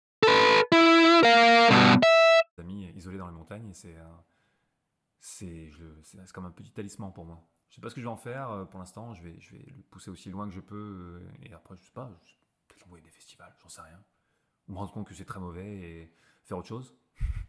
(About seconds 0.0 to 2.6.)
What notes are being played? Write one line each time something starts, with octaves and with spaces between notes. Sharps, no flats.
A4 B4
E4
A#4 F5
G2 B2
E5